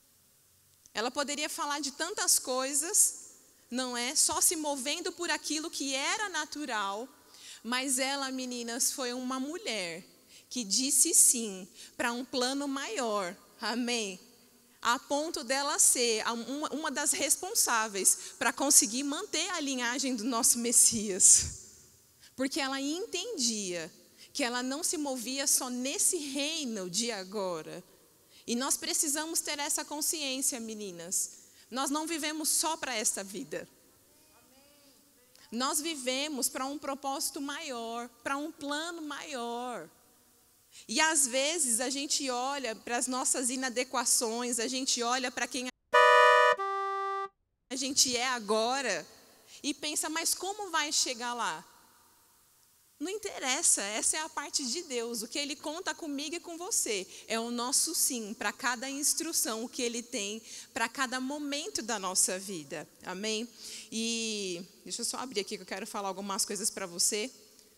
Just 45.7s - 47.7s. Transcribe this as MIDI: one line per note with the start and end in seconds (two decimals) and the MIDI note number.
45.94 46.52 71
45.94 46.52 74
45.94 46.52 75
46.58 47.25 67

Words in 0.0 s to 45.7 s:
Ela poderia falar de tantas coisas, não é? Só se movendo por aquilo que era natural. Mas ela, meninas, foi uma mulher que disse sim para um plano maior. Amém. a ponto dela ser uma das responsáveis para conseguir manter a linhagem do nosso Messias. Porque ela entendia que ela não se movia só nesse reino de agora. E nós precisamos ter essa consciência, meninas. Nós não vivemos só para essa vida. Nós vivemos para um propósito maior, para um plano maior. E às vezes a gente olha para as nossas inadequações, a gente olha para quem